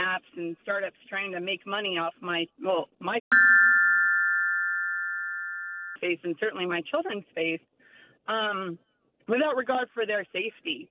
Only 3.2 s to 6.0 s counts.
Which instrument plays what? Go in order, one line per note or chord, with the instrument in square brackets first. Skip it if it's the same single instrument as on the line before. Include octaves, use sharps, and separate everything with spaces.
[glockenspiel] F6 G6 A6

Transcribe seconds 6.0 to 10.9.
face and certainly my children's face um, without regard for their safety